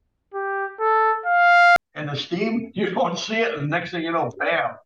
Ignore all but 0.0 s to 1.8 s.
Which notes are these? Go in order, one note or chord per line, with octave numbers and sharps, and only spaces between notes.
G4
A4
F5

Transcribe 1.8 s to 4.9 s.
and the steam. You don't see it, and the next thing you know, bam.